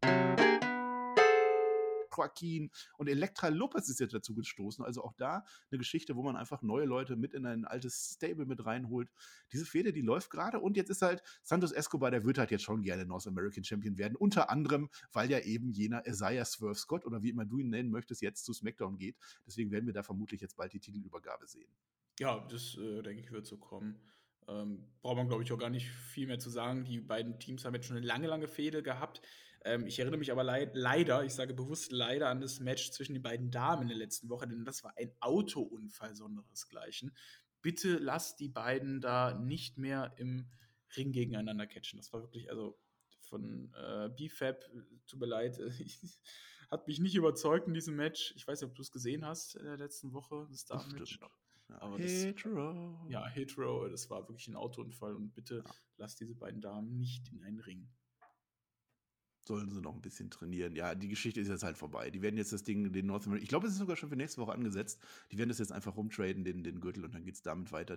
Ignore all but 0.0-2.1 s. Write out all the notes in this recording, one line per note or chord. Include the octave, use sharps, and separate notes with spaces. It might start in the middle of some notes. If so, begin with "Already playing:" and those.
C3 F#3
A#3 C#4 E4 G4 G#4
B3
G#4 A4 C5 F#5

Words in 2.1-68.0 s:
Joaquin. Und Elektra Lopez ist jetzt dazu gestoßen. Also auch da eine Geschichte, wo man einfach neue Leute mit in ein altes Stable mit reinholt. Diese Fehde, die läuft gerade. Und jetzt ist halt Santos Escobar, der wird halt jetzt schon gerne North American Champion werden. Unter anderem, weil ja eben jener Isaiah Swerve Scott oder wie immer du ihn nennen möchtest, jetzt zu SmackDown geht. Deswegen werden wir da vermutlich jetzt bald die Titelübergabe sehen. Ja, das äh, denke ich wird so kommen. Ähm, braucht man, glaube ich, auch gar nicht viel mehr zu sagen. Die beiden Teams haben jetzt schon eine lange, lange Fehde gehabt. Ähm, ich erinnere mich aber leid, leider, ich sage bewusst leider, an das Match zwischen den beiden Damen in der letzten Woche, denn das war ein Autounfall sonderesgleichen. Bitte lasst die beiden da nicht mehr im Ring gegeneinander catchen. Das war wirklich, also von äh, BFAB, äh, tut mir leid, hat mich nicht überzeugt in diesem Match. Ich weiß nicht, ob du es gesehen hast in der letzten Woche, das. Ja. Aber das- Hetero. Ja, Hitro, das war wirklich ein Autounfall und bitte lasst diese beiden Damen nicht in einen Ring. Sollen sie noch ein bisschen trainieren. Ja, die Geschichte ist jetzt halt vorbei. Die werden jetzt das Ding, den North American, ich glaube, es ist sogar schon für nächste Woche angesetzt. Die werden das jetzt einfach rumtraden, den, den Gürtel, und dann geht es damit weiter.